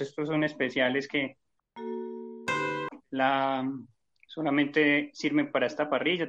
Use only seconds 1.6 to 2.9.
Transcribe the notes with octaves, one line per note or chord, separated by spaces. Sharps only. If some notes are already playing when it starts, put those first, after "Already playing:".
A#3 F#4 A4
D3 D#4 G4 B4 C5